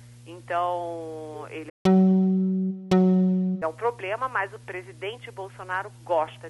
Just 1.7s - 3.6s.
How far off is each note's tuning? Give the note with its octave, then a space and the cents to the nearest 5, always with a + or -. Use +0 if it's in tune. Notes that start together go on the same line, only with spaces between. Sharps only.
F#3 +30
F#3 +0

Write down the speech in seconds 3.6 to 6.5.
é um problema, mas o presidente Bolsonaro gosta